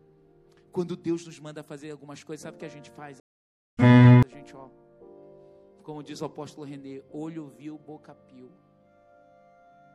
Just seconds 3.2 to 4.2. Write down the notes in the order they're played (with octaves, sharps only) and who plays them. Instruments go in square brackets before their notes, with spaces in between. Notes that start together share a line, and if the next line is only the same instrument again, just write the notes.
[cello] B2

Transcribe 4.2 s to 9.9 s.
A gente, ó, como diz o apóstolo Renê, olho viu, boca piu.